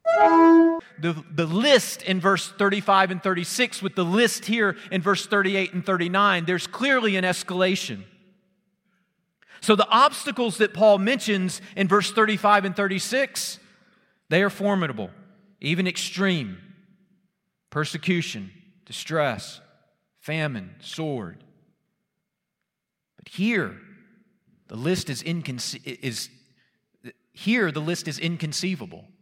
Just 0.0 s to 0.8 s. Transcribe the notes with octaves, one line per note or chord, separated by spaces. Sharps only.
E5
F5
G#4
E4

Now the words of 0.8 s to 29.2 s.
the, the list in verse 35 and 36 with the list here in verse 38 and 39, there's clearly an escalation. So the obstacles that Paul mentions in verse 35 and 36, they are formidable, even extreme. Persecution, distress, famine, sword. But here, the list is, inconce- is here the list is inconceivable.